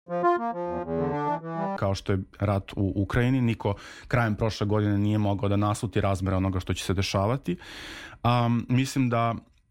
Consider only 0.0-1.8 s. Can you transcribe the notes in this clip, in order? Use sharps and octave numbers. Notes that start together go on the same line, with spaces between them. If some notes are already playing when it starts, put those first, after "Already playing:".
F3
F4
A#3
F3
E2
E2
D3
D4
E3
E3
G3